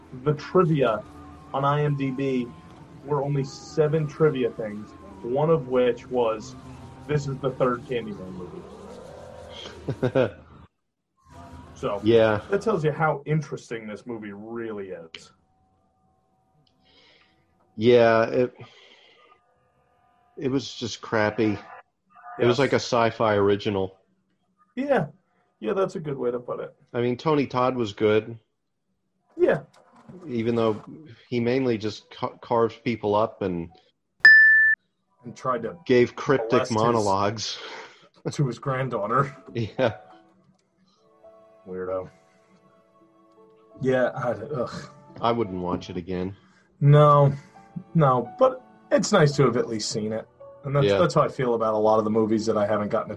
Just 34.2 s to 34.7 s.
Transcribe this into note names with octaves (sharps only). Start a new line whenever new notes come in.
A6